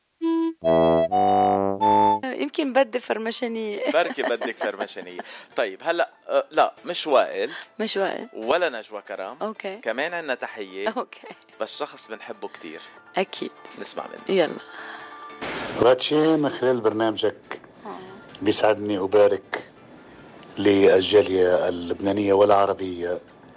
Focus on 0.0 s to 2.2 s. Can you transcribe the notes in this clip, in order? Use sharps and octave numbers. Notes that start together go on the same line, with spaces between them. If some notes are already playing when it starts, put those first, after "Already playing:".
E4
E2 E5
G2 F#5
G#2 A5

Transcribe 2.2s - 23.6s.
يمكن بدي فرمشاني بركي بدك فرمشانية طيب هلا آه، لا مش وائل. مش وقت ولا نجوى كرم. okay. كمان عنا تحية. okay. بس شخص بنحبه كتير. أكيد. نسمع منه. يلا. باتشي من خلال برنامجك. بيسعدني أبارك للجالية اللبنانية والعربية